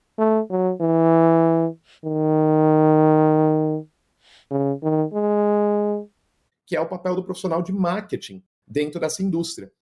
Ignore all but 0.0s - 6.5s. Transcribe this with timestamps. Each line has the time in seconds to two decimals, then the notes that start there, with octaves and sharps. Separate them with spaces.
0.19 A3
0.50 F#3
0.81 E3
2.05 D#3
4.51 C#3
4.83 D#3
5.13 G#3